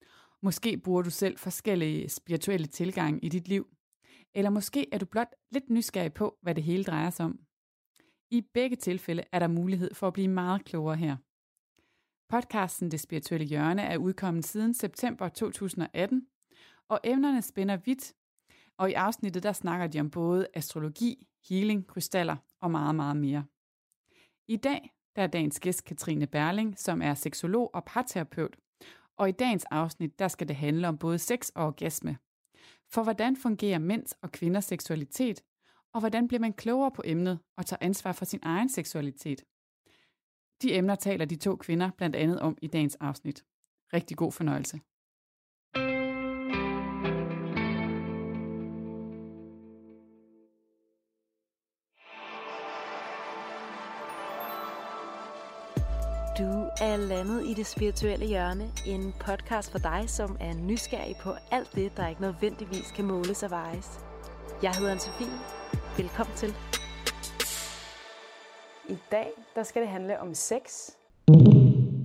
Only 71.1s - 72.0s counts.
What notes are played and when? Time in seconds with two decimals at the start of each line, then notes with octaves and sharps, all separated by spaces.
71.28 D#3
71.34 E3
71.40 B2
71.46 G#3
71.52 C3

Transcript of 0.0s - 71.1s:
Måske bruger du selv forskellige spirituelle tilgange i dit liv, eller måske er du blot lidt nysgerrig på, hvad det hele drejer sig om. I begge tilfælde er der mulighed for at blive meget klogere her. Podcasten Det Spirituelle Hjørne er udkommet siden september 2018, og emnerne spænder vidt, og i afsnittet der snakker de om både astrologi, healing, krystaller og meget, meget mere. I dag der er dagens gæst Katrine Berling, som er seksolog og parterapeut, og i dagens afsnit der skal det handle om både sex og orgasme. For hvordan fungerer mænds og kvinders seksualitet, og hvordan bliver man klogere på emnet og tager ansvar for sin egen seksualitet? De emner taler de to kvinder blandt andet om i dagens afsnit. Rigtig god fornøjelse. Er landet i det spirituelle hjørne, en podcast for dig, som er nysgerrig på alt det, der ikke nødvendigvis kan måles og vejes. Jeg hedder Anne-Sophie. Velkommen til. I dag der skal det handle om sex